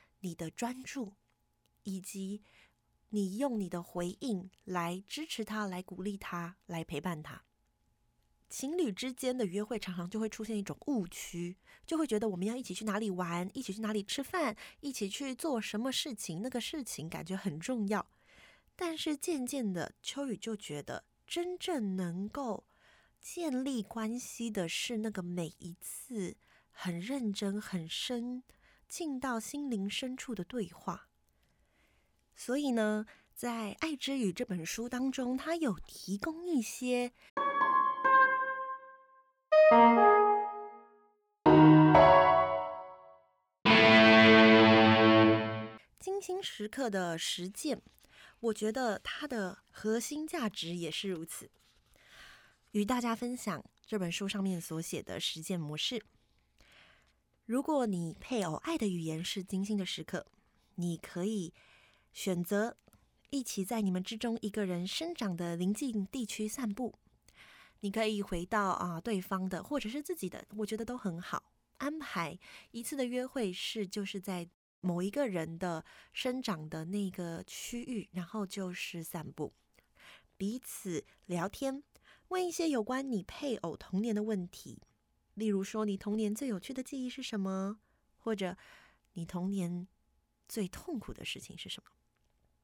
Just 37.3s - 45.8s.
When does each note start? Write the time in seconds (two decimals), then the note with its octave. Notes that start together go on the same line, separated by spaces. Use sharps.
37.37 C#5
37.61 C6
38.04 C5
39.52 D#5
39.71 A#3
39.97 G#4
41.46 D#3 F#4 A#5 B5
41.94 C#5 E5 F#5 A#5 B5 C#6
43.66 A2 A3